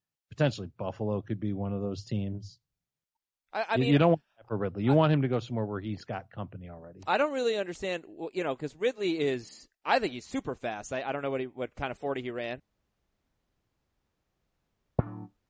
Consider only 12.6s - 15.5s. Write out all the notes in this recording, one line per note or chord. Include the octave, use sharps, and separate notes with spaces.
A2 F#3 D4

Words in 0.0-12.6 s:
potentially Buffalo could be one of those teams. I, I mean, you don't for Ridley. You I, want him to go somewhere where he's got company already. I don't really understand, you know, because Ridley is. I think he's super fast. I, I don't know what he, what kind of forty he ran.